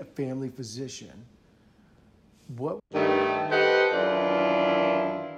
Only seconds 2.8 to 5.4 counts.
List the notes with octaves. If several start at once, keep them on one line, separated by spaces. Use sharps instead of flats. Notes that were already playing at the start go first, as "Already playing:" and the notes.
G2 D#3 A3
G4 A4 B4 C5 D#5 F#5
F#2 D#3 E3 D4 E4 F4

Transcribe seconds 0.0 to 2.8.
family physician, what